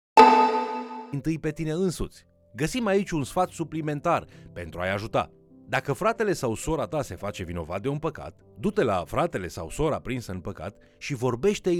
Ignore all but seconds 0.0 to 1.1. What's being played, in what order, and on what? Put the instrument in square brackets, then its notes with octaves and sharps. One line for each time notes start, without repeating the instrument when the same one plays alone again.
[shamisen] B3 A4 A5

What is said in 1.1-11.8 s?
întâi pe tine însuți, găsim aici un sfat suplimentar pentru a-i ajuta– dacă fratele sau sora ta se face vinovat de un păcat, du-te la fratele sau sora prinsă în păcat și vorbește-i